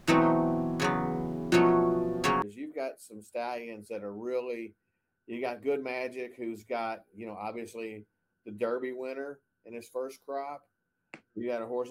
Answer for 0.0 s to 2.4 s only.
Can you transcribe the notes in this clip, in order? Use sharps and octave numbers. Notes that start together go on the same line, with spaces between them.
B2 E3 F#3 A3 C4 D#4
E2 C#3 F#3 B3
B2 F3 F#3 A3 C#4
C#3 F#3 A#3 C#4